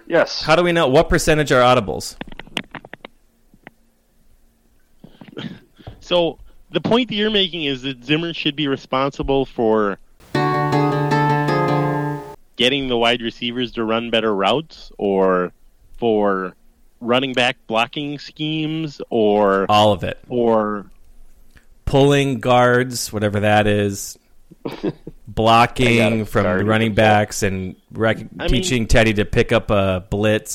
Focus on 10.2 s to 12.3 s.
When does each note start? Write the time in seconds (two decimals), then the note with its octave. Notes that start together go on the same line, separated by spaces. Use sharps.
10.35 D3 F#4
10.54 D3
10.72 D3 G#4
10.92 D3
11.11 D3 A4
11.29 D3
11.48 F3 G#4
11.68 D3